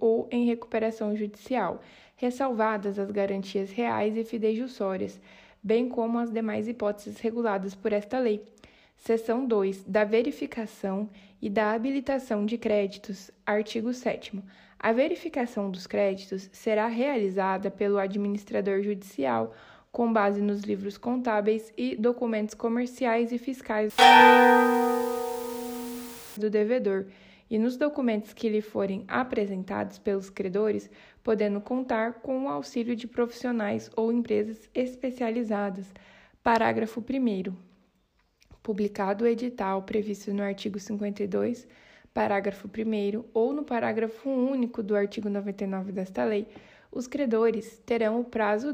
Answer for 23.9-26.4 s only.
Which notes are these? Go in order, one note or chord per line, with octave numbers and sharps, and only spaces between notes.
B3 A#4 G5 A5